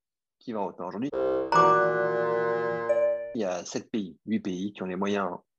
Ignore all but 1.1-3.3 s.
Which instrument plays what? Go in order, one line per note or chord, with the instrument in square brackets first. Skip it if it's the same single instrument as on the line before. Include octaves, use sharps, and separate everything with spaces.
[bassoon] C2
[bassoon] A#2 [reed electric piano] E3 F#4 D5 [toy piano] A#5 D6 [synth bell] F#6
[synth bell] D5